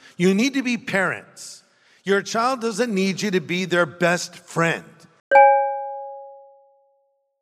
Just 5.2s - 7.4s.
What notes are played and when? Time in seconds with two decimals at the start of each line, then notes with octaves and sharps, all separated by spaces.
5.31 C#5 G#5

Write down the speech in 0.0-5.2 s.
you need to be parents. Your child doesn't need you to be their best friend.